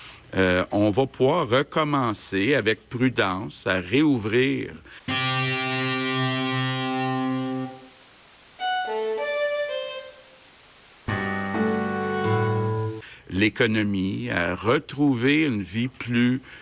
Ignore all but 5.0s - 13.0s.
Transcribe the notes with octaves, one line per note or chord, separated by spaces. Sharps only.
C4 G4
F#5
A3
D5
C5
G2 C4 D#4 F#4
D3 A3 F#4
A2